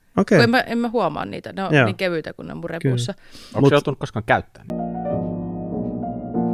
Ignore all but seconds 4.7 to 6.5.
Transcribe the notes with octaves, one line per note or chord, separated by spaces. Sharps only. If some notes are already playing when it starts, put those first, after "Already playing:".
Already playing: A#1 A#2 F3 D#5 F#5
F5
F#5
D5
G#1 G#2 F3 B3 D#5
B1 A#2 G#3 B3
F5
A#2 F3 A#3 F#5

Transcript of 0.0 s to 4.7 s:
Okei, Kun en mä, en mä huomaa niitä, ne on Joo. niin kevyitä kuin ne on mun repussa. Onko Mut- se joutunut koskaan käyttämään?